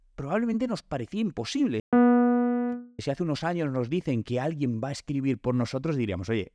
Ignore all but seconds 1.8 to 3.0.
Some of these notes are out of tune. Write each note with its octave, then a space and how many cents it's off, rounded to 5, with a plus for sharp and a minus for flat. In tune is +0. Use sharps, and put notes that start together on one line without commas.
B3 -30